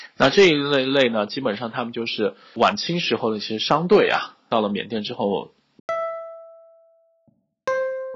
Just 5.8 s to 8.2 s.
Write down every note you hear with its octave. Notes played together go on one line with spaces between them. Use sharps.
E5
C5